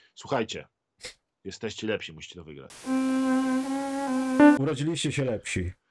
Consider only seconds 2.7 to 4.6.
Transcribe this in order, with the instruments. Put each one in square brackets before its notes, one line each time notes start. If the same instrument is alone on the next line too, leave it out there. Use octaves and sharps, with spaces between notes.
[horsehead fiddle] C4
C#4
C4
[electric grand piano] D4